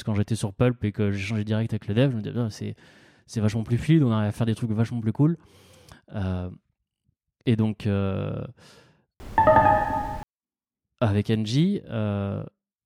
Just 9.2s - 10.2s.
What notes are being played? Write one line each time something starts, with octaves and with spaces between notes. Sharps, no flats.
A5
D#5
A5
G#5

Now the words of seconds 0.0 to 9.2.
quand j'étais sur Pulp et que j'échangeais direct avec le dev. Je me disais, Ah, c'est c'est vachement plus fluide, on arrive à faire des trucs vachement plus cool. Euh, et donc, euh,